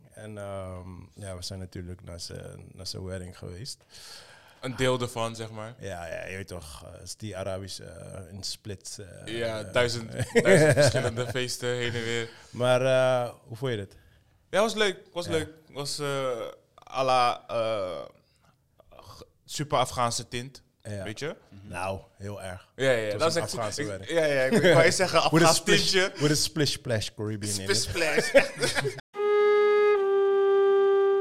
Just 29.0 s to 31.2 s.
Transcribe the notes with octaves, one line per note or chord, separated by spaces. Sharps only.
G#4
G4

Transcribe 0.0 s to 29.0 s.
En ehm, ja, we zijn natuurlijk naar zijn, naar zijn wedding geweest. Een deel ervan, zeg maar. Ja, ja je weet toch, is die Arabische eh, in split. eh, Ja, eh, duizend, duizend verschillende feesten heen en weer. Maar hoe vond je dit? Ja, was leuk. Was Ja. leuk. Was à la super Afghaanse tint. Ja. Weet je? Nou, heel erg. Ja, ja. Dat is een echt Afghaanse ik- wedding. Ja, ja. Ik, wou eens zeggen With a Afghaans splish, tintje. with a splish splash Caribbean in Splish it. splash.